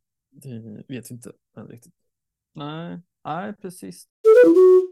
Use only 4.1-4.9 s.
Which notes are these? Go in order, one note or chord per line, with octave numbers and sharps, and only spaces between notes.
A4
B4
E4
F#4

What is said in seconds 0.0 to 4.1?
Det vet vi inte än riktigt. Nej, nej, precis.